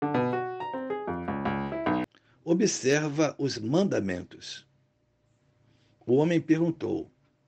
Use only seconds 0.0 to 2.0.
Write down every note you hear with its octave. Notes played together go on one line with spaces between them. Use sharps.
D3
B2
F#4
A#5
C4
G#4
F2
C#2
C#2
E4
B1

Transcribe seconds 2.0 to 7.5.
observa os mandamentos. O homem perguntou: